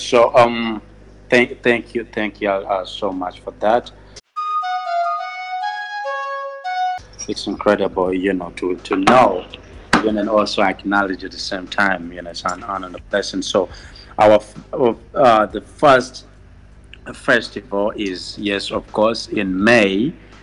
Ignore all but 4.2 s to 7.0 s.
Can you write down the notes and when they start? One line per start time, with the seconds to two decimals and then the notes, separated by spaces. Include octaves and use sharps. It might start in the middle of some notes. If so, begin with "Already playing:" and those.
4.37 D#6
4.62 F#5
4.85 F5
5.05 D#6
5.18 F#5
5.61 G#5
6.05 C#5
6.64 F#5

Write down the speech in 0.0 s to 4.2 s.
So, um, thank, thank you, thank you uh, so much for that.